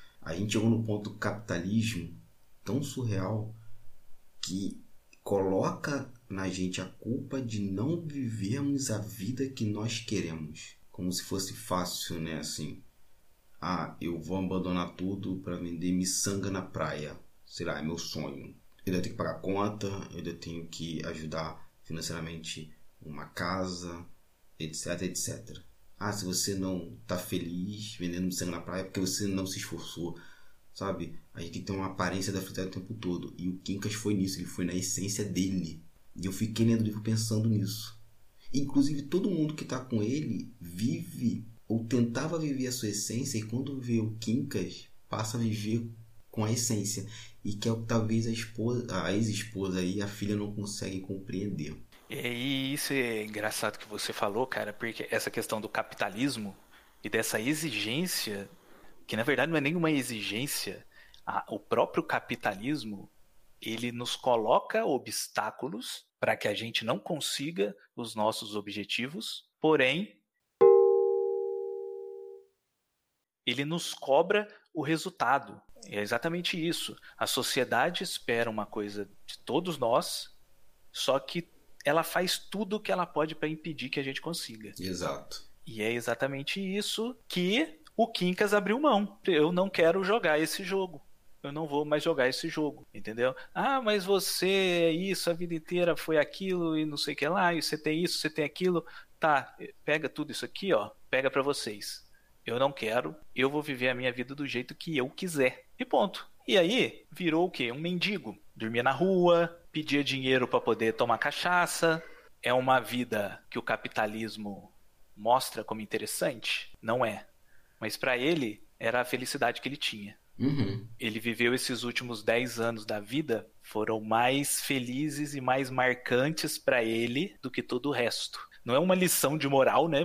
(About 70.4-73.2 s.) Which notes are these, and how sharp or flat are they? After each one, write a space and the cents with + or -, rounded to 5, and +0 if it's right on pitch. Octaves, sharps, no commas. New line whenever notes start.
G4 +0 A#4 +0 G#5 -30